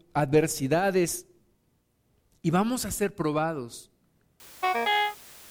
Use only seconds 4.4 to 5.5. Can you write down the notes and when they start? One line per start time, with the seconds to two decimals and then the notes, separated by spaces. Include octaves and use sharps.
4.63 F#4
4.74 A#3
4.86 G#4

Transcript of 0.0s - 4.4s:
adversidades y vamos a ser probados.